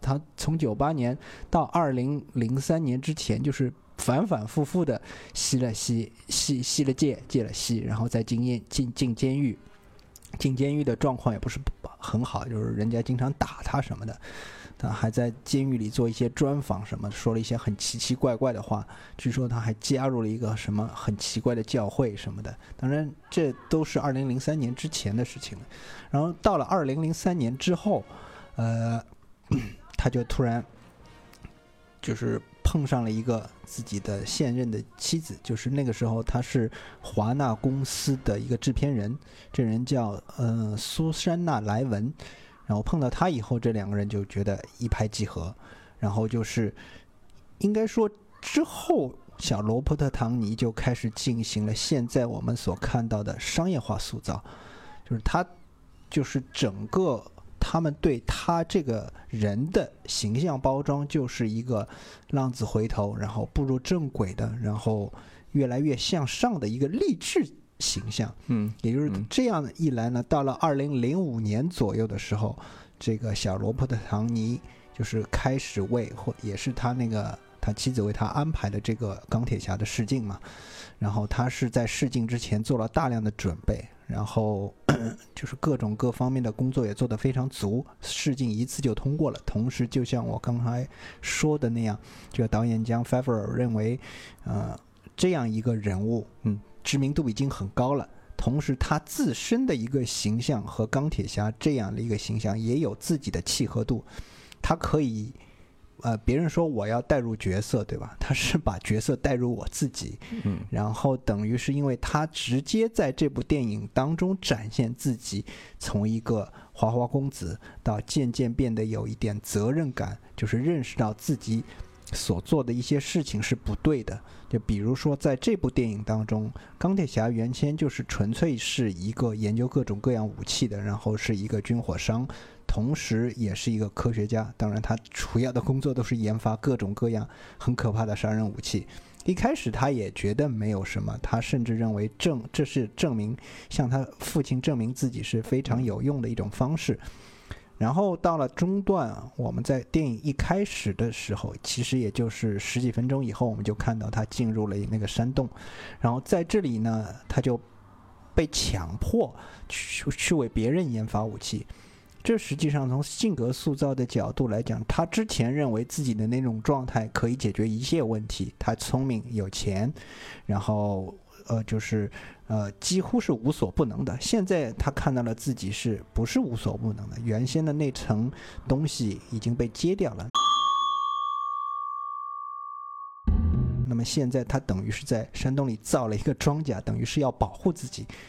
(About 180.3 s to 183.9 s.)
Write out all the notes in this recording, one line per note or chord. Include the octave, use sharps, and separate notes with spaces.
C#6 D6
E2
B2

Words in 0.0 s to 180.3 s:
他从九八年到二零零三年之前，就是反反复复的吸了吸，吸吸了戒，戒了吸，然后再进监进进监狱。进监狱的状况也不是很好，就是人家经常打他什么的。他还在监狱里做一些专访，什么说了一些很奇奇怪怪的话。据说他还加入了一个什么很奇怪的教会什么的。当然，这都是二零零三年之前的事情了。然后到了二零零三年之后，呃，他就突然就是碰上了一个自己的现任的妻子，就是那个时候他是华纳公司的一个制片人，这人叫呃苏珊娜莱文。然后碰到他以后，这两个人就觉得一拍即合。然后就是，应该说之后，小罗伯特·唐尼就开始进行了现在我们所看到的商业化塑造，就是他，就是整个他们对他这个人的形象包装，就是一个浪子回头，然后步入正轨的，然后越来越向上的一个励志。形象，嗯，也就是这样一来呢，到了二零零五年左右的时候，这个小罗伯特·唐尼就是开始为或也是他那个他妻子为他安排的这个钢铁侠的试镜嘛，然后他是在试镜之前做了大量的准备，然后就是各种各方面的工作也做得非常足，试镜一次就通过了。同时，就像我刚才说的那样，这个导演将 Favre 认为，呃，这样一个人物，嗯。知名度已经很高了，同时他自身的一个形象和钢铁侠这样的一个形象也有自己的契合度，他可以，呃，别人说我要带入角色，对吧？他是把角色带入我自己，嗯，然后等于是因为他直接在这部电影当中展现自己，从一个花花公子到渐渐变得有一点责任感，就是认识到自己。所做的一些事情是不对的，就比如说在这部电影当中，钢铁侠原先就是纯粹是一个研究各种各样武器的，然后是一个军火商，同时也是一个科学家。当然，他主要的工作都是研发各种各样很可怕的杀人武器。一开始他也觉得没有什么，他甚至认为证这是证明向他父亲证明自己是非常有用的一种方式。然后到了中段，我们在电影一开始的时候，其实也就是十几分钟以后，我们就看到他进入了那个山洞，然后在这里呢，他就被强迫去去为别人研发武器。这实际上从性格塑造的角度来讲，他之前认为自己的那种状态可以解决一切问题，他聪明有钱，然后呃，就是呃，几乎是无所不能的。现在他看到了自己是不是无所不能的？原先的那层东西已经被揭掉了。